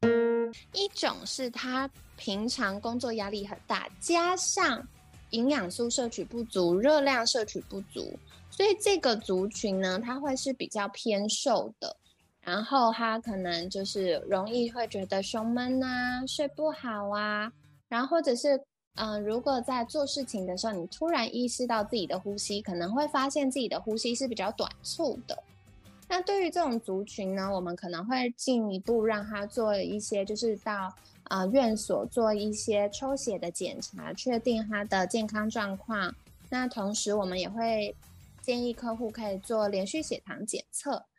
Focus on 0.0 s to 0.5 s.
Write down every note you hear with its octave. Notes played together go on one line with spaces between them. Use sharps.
A#3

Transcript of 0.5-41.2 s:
一种是他平常工作压力很大，加上营养素摄取不足、热量摄取不足，所以这个族群呢，他会是比较偏瘦的，然后他可能就是容易会觉得胸闷啊、睡不好啊，然后或者是嗯、如果在做事情的时候，你突然意识到自己的呼吸，可能会发现自己的呼吸是比较短促的。那对于这种族群呢，我们可能会进一步让他做一些，就是到啊、院所做一些抽血的检查，确定他的健康状况。那同时，我们也会建议客户可以做连续血糖检测，